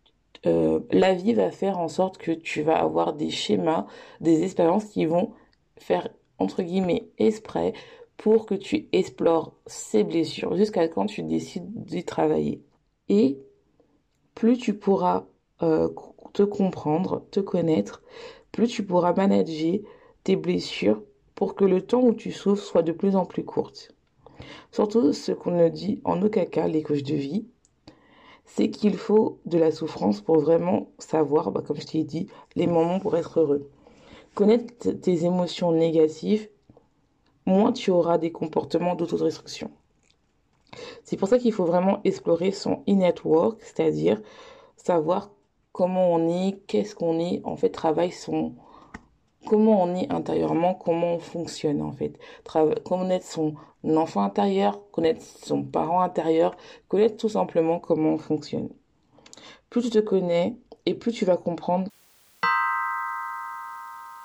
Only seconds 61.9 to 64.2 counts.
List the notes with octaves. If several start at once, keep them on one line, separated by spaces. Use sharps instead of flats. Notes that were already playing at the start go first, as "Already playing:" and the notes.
A#5 C6 D#6 E6 G6 B6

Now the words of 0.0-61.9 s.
euh, la vie va faire en sorte que tu vas avoir des schémas, des expériences qui vont faire entre guillemets exprès pour que tu explores ces blessures jusqu'à quand tu décides d'y travailler. Et plus tu pourras euh, te comprendre, te connaître, plus tu pourras manager tes blessures pour que le temps où tu souffres soit de plus en plus courte. Surtout ce qu'on ne dit en aucun cas les coachs de vie, c'est qu'il faut de la souffrance pour vraiment savoir, bah, comme je t'ai dit, les moments pour être heureux. Connaître tes émotions négatives, moins tu auras des comportements d'autodestruction. C'est pour ça qu'il faut vraiment explorer son in-network, c'est-à-dire savoir comment on est, qu'est-ce qu'on est, en fait, travaille son, comment on est intérieurement, comment on fonctionne, en fait. connaître son enfant intérieur, connaître son parent intérieur, connaître tout simplement comment on fonctionne. Plus tu te connais, et plus tu vas comprendre